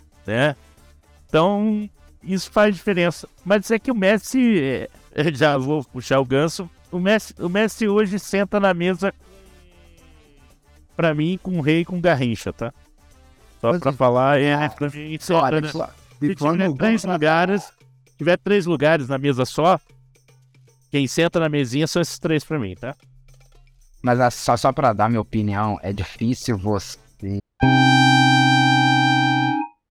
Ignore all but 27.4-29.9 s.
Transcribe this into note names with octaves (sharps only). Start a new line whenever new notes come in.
C3 C#4 D#4 G5 G#5